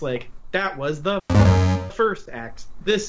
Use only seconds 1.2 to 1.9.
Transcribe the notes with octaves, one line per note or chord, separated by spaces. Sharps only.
F2
G#2
E2
F#2